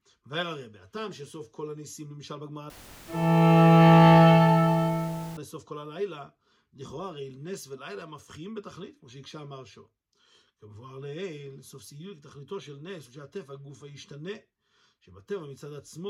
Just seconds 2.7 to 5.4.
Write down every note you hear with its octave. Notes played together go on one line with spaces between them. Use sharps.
E3 A4